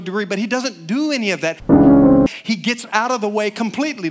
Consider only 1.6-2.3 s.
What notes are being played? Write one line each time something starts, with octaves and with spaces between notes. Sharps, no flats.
C#2 C#3 E3 D4
C#4
C4